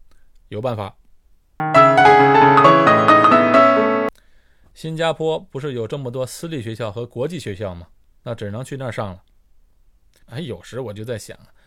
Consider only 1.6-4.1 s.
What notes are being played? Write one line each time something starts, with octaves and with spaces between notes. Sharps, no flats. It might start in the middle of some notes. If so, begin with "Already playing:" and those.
Already playing: D#3
C#3 E5 E6
C#3 F#5
G#4 G#5
C#3
A4 A5
C#3
D#6
E3 C#5 C#6
A2 D#5 D#6
D#4 D#5 D#6
D#6
B3 E5 E6
C#4 E5 E6
A3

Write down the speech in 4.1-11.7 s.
新加坡不是有这么多私立学校和国际学校吗？那只能去那儿上了。哎，有时我就在想，